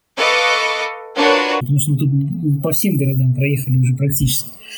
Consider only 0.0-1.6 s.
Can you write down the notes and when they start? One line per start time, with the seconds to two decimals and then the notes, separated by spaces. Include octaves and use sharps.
0.18 A4 B4 D#5 F5 C#6 D6
1.16 D4 F4 F#4 A#4 B4 C#5